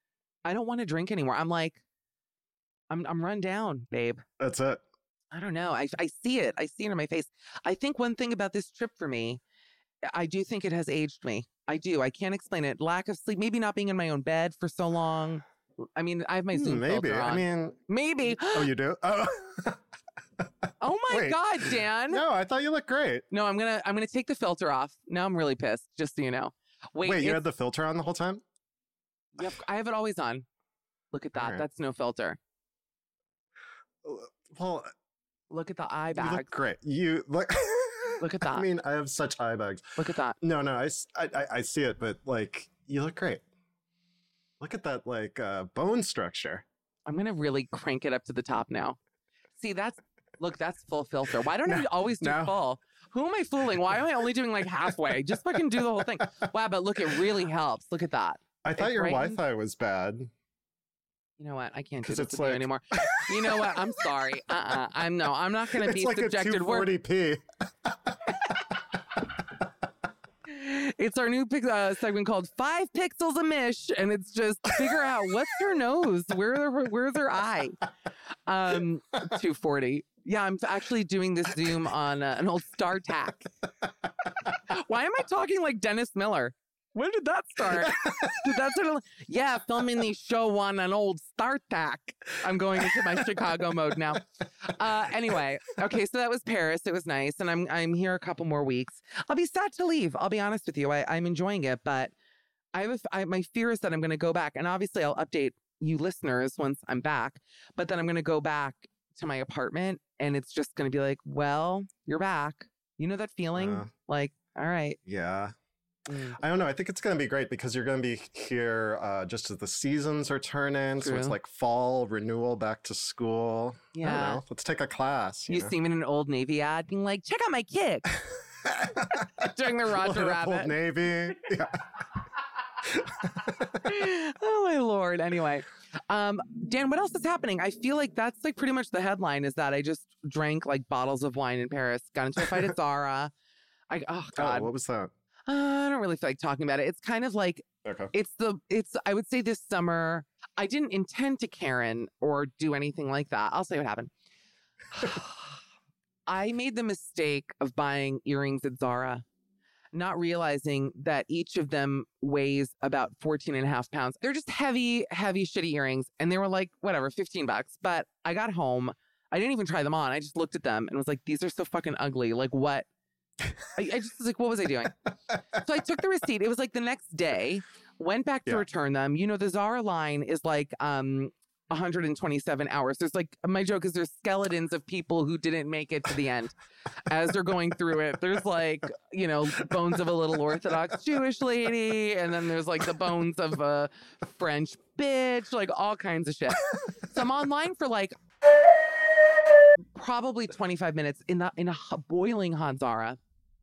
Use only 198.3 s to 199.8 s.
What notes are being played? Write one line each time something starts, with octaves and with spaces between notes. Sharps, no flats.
D5
F5
D#5
D#5
D5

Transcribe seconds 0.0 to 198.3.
I don't want to drink anymore. I'm like, I'm I'm run down, babe. That's it. I don't know. I I see it. I see it in my face. I think one thing about this trip for me, I do think it has aged me. I do. I can't explain it. Lack of sleep, maybe not being in my own bed for so long. I mean, I have my Zoom Hmm, Maybe. filter on. I mean, maybe. oh, you do? Oh, Oh my Wait. god, Dan. no, I thought you looked great. No, I'm gonna I'm gonna take the filter off. Now I'm really pissed. Just so you know. Wait, Wait, you had the filter on the whole time? Yep, I have it always on. Look at that. Right. That's no filter. Well, Look at the eye you look great. You look. Look at that. I mean, I have such eye bags. Look at that. No, no, I, I, I see it, but like, you look great. Look at that, like, uh, bone structure. I'm gonna really crank it up to the top now. See, that's look, that's full filter. Why don't I always do no. full? Who am I fooling? Why am I only doing like halfway? Just fucking do the whole thing. Wow, but look, it really helps. Look at that. I thought It your Wi-Fi was bad. You know what? I can't do this it's with you like- anymore. You know what? I'm sorry. Uh-uh. I'm no. I'm not gonna It's be like subjected. 240p. It's our new uh, segment called Five Pixels a Mish, and it's just figure out what's her nose, where her, where's her eye. Um, two forty. Yeah, I'm actually doing this Zoom on uh, an old StarTAC. Why am I talking like Dennis Miller? When did that start? did that sort of? Yeah, filming the show on an old StarTAC. I'm going into my Chicago mode now. Uh, anyway, okay, so that was Paris. It was nice, and I'm I'm here a couple more weeks. I'll be sad to leave. I'll be honest with you. I, I'm enjoying it, but I have a I, my fear is that I'm going to go back, and obviously I'll update you listeners once I'm back. But then I'm going to go back to my apartment, and it's just going to be like, well, you're back. You know that feeling? Uh. like, all right. Yeah. Mm. I don't know. I think it's going to be great because you're going to be here uh, just as the seasons are turning. So it's like fall renewal back to school. Yeah. Let's take a class. You, You know? see me in an old Navy ad being like, check out my kick. during the Roger up Old Navy. Yeah. oh my lord. Anyway, um, Dan, what else is happening? I feel like that's like pretty much the headline is that I just drank like bottles of wine in Paris, got into a fight at Zara. I oh god, Oh, what was that? Uh, I don't really feel like talking about it. It's kind of like Okay. it's the it's I would say this summer I didn't intend to Karen or do anything like that. I'll say what happened. I made the mistake of buying earrings at Zara, not realizing that each of them weighs about 14 and a half pounds. They're just heavy, heavy, shitty earrings. And they were like, whatever, 15 bucks. But I got home. I didn't even try them on. I just looked at them and was like, these are so fucking ugly. Like, what? I, I just was like, what was I doing? so I took the receipt. It was like the next day, went back to Yeah. return them. You know, the Zara line is like um 127 hours. There's like my joke is there's skeletons of people who didn't make it to the end as they're going through it. There's like, you know, bones of a little Orthodox Jewish lady, and then there's like the bones of a French bitch, like all kinds of shit. So I'm online for like